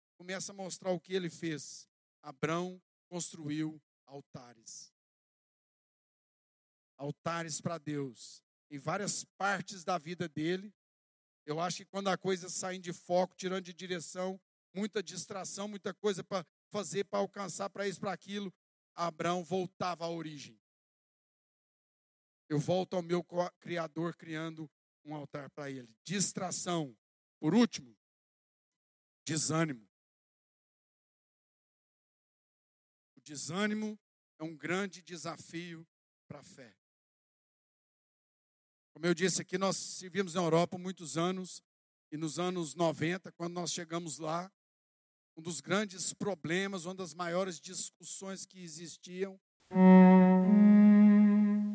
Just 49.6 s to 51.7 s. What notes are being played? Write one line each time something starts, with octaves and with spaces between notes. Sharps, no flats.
F#3
G#3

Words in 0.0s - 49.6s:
começa a mostrar o que ele fez. Abraão construiu altares. Altares para Deus. Em várias partes da vida dele. Eu acho que quando a coisa sai de foco, tirando de direção, muita distração, muita coisa para fazer, para alcançar, para isso, para aquilo. Abraão voltava à origem. Eu volto ao meu Criador criando um altar para ele. Distração. Por último, desânimo. O desânimo é um grande desafio para a fé. Como eu disse aqui, nós servimos na Europa muitos anos, e nos anos 90, quando nós chegamos lá, um dos grandes problemas, uma das maiores discussões que existiam